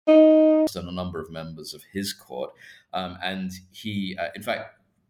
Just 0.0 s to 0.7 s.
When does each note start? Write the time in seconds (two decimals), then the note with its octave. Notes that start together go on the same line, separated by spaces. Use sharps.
0.08 D#4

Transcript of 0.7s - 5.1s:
and a number of members of his court. Um, and he, uh, in fact,